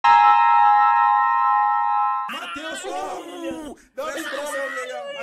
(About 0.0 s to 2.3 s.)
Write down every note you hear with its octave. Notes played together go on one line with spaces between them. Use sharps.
G#5 A#5 C6 E6 A#6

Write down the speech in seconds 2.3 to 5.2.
Matheus, ó. Dá uma Presta vibração atenção aí, ó.